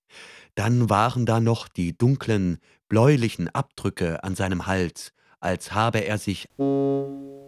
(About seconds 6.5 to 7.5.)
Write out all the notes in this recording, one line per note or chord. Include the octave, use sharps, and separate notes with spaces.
C#3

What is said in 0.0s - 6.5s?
Dann waren da noch die dunklen, bläulichen Abdrücke an seinem Hals, als habe er sich